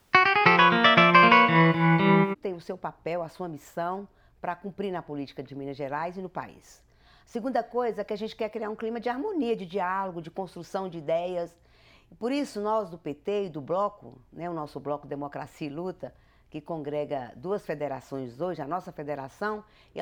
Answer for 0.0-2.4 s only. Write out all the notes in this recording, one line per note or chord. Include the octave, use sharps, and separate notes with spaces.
F#4
G4
G#4
F3 G4 A4
B4 C#5
A#3
D5 E5
F3 D5 E5
C5 D5
A#3
B4 C#5
E3
E3
G3